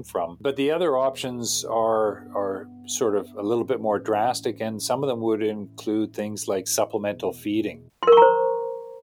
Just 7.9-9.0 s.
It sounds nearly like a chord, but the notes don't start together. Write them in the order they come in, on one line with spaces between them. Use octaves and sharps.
C6 A#4 C#6 A#5 C5